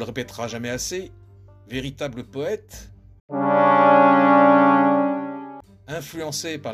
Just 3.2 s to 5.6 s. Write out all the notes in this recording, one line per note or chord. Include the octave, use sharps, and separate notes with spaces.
C#3 G3 C#4 D4